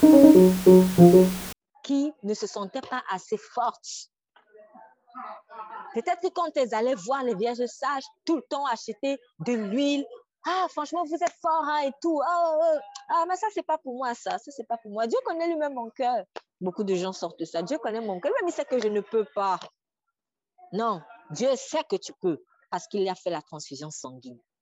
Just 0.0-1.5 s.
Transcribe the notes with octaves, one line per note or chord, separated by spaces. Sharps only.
D#4
C#4
D#4
F#3
F#3
F3
F#3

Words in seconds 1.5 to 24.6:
qui ne se sentaient pas assez fortes. Peut-être que quand elles allaient voir les vierges sages, tout le temps acheter de l'huile. Ah, franchement, vous êtes fort hein, et tout. Ah, oh, oh. ah, mais ça, c'est pas pour moi, ça. Ça, c'est pas pour moi. Dieu connaît lui-même mon cœur. Beaucoup de gens sortent de ça. Dieu connaît mon cœur, mais il sait que je ne peux pas. Non, Dieu sait que tu peux parce qu'il a fait la transfusion sanguine.